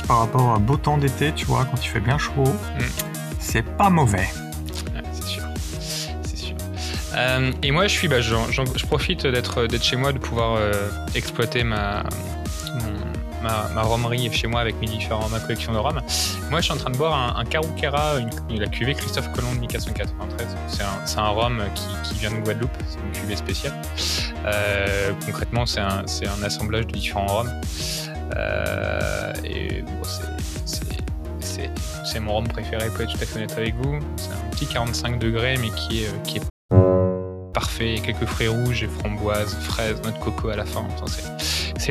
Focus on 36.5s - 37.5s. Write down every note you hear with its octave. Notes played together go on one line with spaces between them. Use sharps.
F#2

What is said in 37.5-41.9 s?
parfait. Quelques fruits rouges et framboises, fraises, noix de coco à la fin. Enfin, c'est-